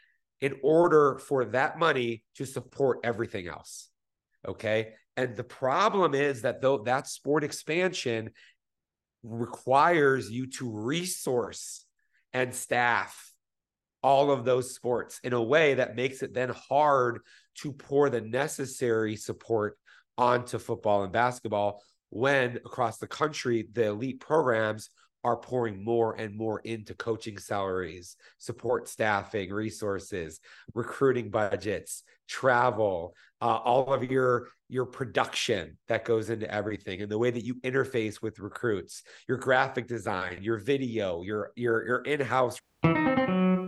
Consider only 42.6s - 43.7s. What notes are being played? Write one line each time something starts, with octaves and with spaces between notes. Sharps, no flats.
E3
D#4
C4
C4
F#3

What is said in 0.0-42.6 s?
in order for that money to support everything else. Okay. And the problem is that though that sport expansion requires you to resource and staff all of those sports in a way that makes it then hard to pour the necessary support onto football and basketball when across the country the elite programs are pouring more and more into coaching salaries, support staffing, resources, recruiting budgets, travel, uh, all of your your production that goes into everything and the way that you interface with recruits your graphic design your video your your your in-house